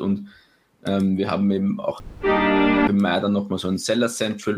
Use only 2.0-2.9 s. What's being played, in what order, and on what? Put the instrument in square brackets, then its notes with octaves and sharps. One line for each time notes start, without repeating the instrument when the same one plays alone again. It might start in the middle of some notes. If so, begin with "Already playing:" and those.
[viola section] G3 A#3 D4 D#4 G4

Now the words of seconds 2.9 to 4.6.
im Mai dann nochmal so ein Seller Central